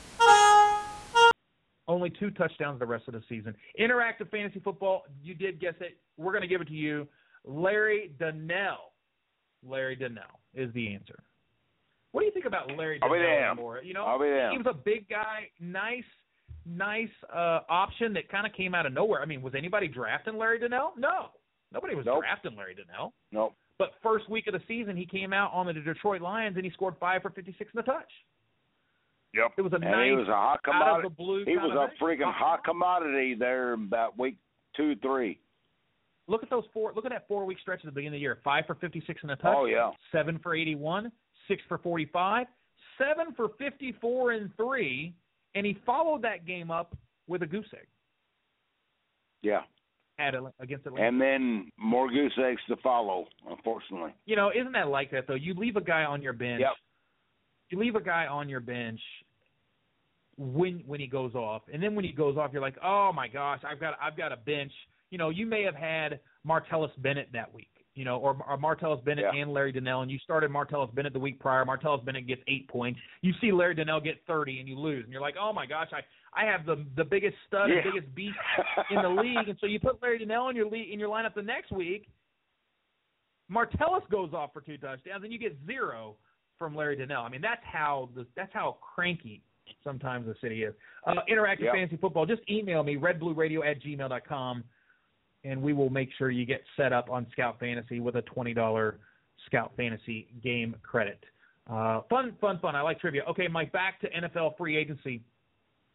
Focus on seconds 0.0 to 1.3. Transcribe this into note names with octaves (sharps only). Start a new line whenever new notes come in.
A#4
G#4
A#4